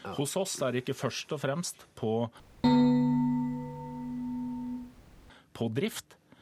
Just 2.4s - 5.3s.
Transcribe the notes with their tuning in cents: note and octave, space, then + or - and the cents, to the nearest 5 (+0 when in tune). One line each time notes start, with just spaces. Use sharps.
D3 +0 B3 +0 A#5 -40